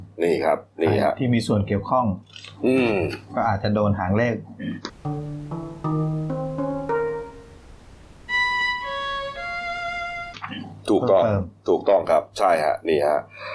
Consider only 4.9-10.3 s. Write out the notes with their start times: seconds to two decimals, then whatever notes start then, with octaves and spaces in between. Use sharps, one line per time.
5.05 D3
5.51 E3
5.84 D#3
6.30 C4
6.58 C#4
6.89 A#4
8.30 B5
8.84 C#5
9.40 F5